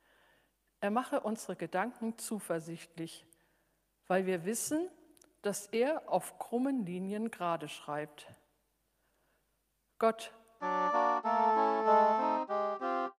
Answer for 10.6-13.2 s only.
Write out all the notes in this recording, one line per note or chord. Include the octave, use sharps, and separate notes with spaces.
F#3 D4 D5
A#3 D4 F#4
A3 A#3 A4
C#4 E4
G#3
C4 D#4
G#3 G4
C4 F4 G4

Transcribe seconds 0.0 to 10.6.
Er mache unsere Gedanken zuversichtlich, weil wir wissen, dass er auf krummen Linien gerade schreibt. Gott,